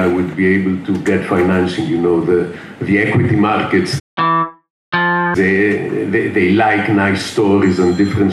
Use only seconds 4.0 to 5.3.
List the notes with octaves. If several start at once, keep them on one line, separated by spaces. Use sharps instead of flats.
E3
F3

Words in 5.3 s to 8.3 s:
they, they, they like nice stories and different